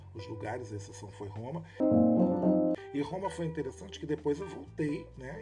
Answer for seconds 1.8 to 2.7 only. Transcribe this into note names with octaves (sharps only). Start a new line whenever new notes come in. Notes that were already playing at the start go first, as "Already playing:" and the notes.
Already playing: C4 D#4
A#2
F3 C4
D4
F3 C4 D#4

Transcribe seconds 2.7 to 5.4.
E Roma foi interessante que depois eu voltei, né?